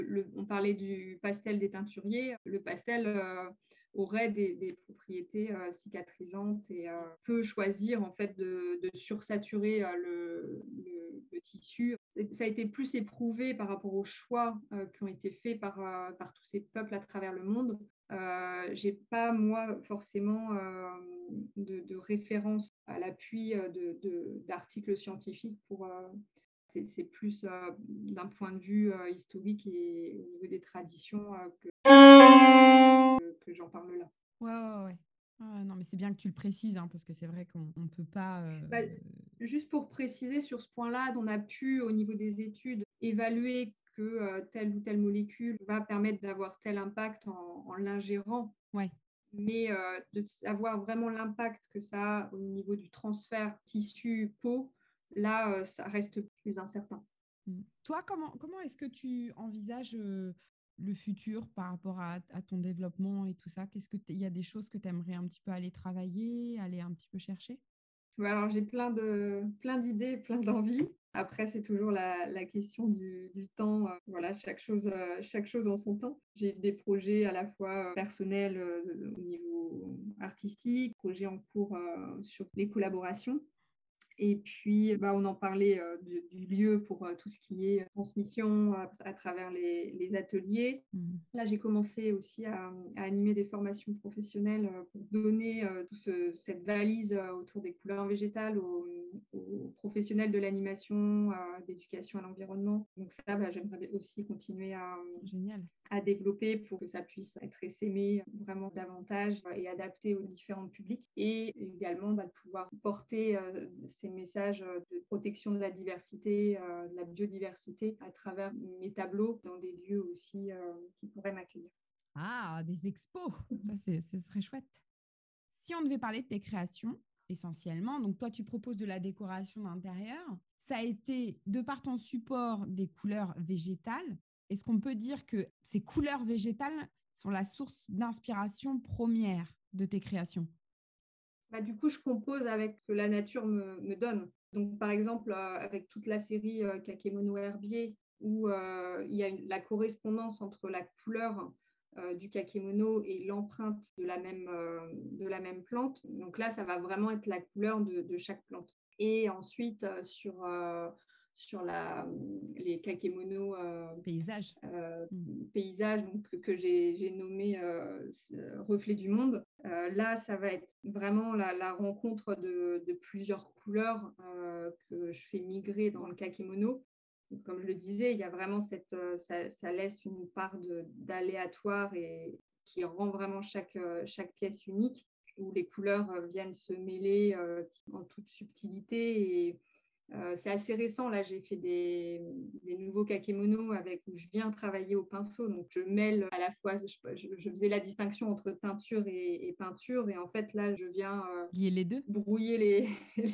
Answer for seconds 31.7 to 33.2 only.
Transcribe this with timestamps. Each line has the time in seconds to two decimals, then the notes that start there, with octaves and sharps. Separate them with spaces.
31.86 C#4
32.20 C4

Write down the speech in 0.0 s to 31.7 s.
on parlait du pastel des teinturiers. Le pastel euh, aurait des, propriétés euh, cicatrisantes et euh, peut choisir en fait de, sursaturer le, tissu. Ça a été plus éprouvé par rapport aux choix qui ont été faits par, tous ces peuples à travers le monde. Je n'ai pas, moi, forcément de référence à l'appui d'articles scientifiques pour c'est plus euh, d'un point de vue euh, historique et au niveau des traditions euh,